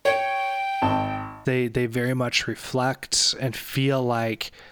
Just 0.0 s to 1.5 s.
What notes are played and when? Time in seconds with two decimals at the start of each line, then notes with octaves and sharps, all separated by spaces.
0.05 C#5 G5
0.82 G#1 A5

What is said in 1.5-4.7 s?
they they very much reflect and feel like